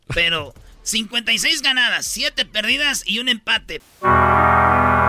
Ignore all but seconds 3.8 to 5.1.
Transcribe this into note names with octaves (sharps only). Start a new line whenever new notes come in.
E2 B2 G3 F#4
D#4
B3